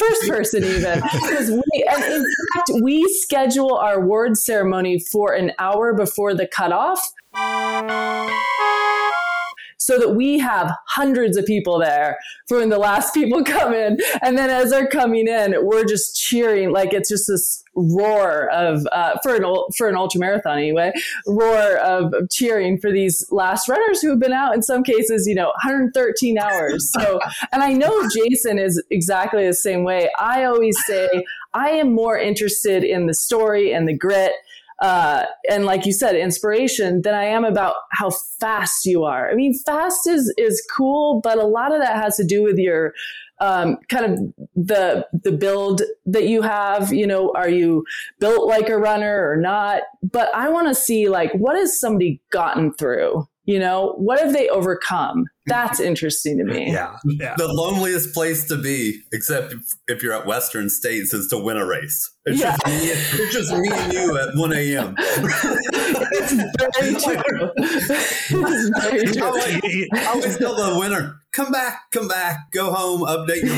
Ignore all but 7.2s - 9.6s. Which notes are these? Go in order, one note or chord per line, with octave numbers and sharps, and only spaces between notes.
A3 G5 B5 D6
F#5 C6 C#6
C5 C#5 B5
G#4 G#5
F5